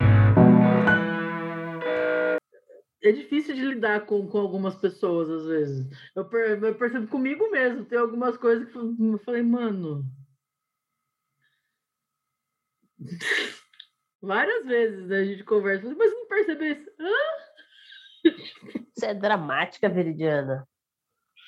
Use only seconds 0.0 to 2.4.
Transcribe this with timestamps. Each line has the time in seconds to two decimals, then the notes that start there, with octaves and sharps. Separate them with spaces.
0.01 G#1 G#2 B2 E3 C#4
0.37 G2 B2 F3 G#3
0.61 C2 B3
0.87 E3 F#6
1.82 D#4 B4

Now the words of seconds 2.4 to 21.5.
é difícil de lidar com, com algumas pessoas, às vezes. Eu, per, eu percebo comigo mesmo, tem algumas coisas que eu falei, mano. Várias vezes né, a gente conversa, mas não percebeu isso. Hã? Você é dramática, Veridiana.